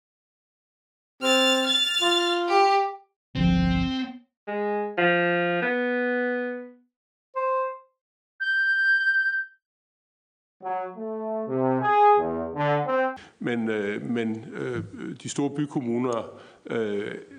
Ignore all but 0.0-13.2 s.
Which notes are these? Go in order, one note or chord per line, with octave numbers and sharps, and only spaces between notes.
C4 F6 A6
F6 A6
F4
G4
G1 C2 F3 C4
G#3
F3
B3
C5
G6
F#3
A3
C3
G#4
E2
D3
C4